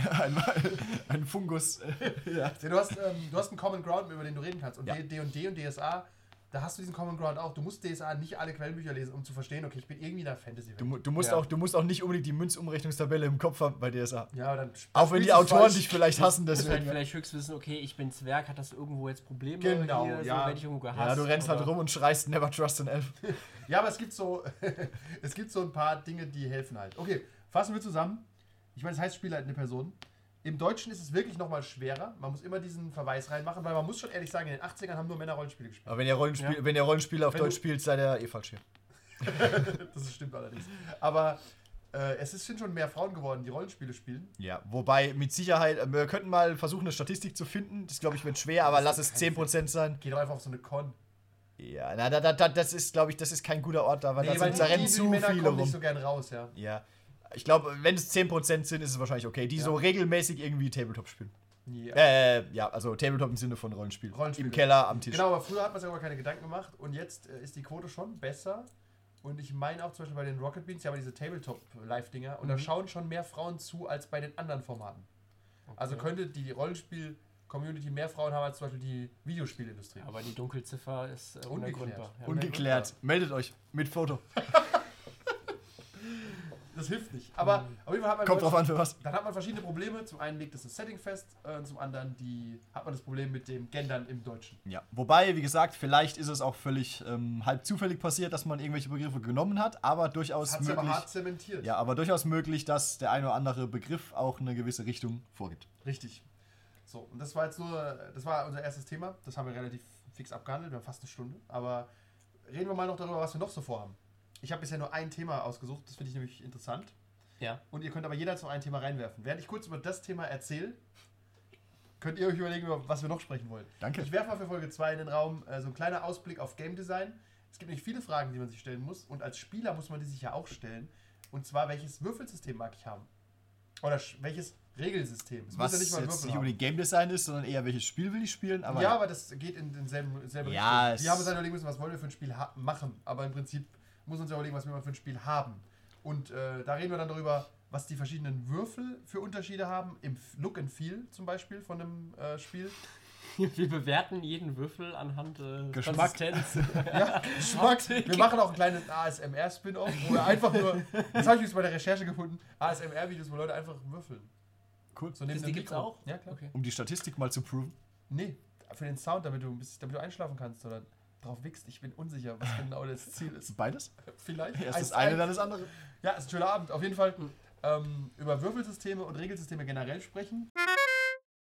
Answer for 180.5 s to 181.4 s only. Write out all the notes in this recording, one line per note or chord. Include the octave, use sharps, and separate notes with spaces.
F4
F#4
C#5
C5